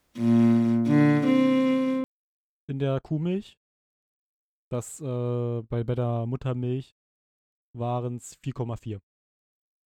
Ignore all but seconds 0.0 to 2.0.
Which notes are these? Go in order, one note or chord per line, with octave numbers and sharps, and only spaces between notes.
A#2
D3
C4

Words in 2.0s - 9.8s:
in der Kuhmilch. Das äh, bei, bei der Muttermilch waren es 4,4.